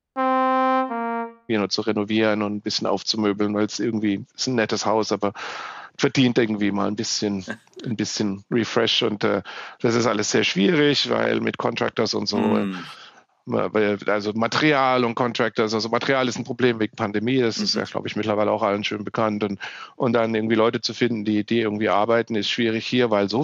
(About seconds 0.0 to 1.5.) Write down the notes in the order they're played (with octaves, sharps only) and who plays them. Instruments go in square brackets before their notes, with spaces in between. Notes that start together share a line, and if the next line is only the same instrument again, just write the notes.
[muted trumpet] C4
A#3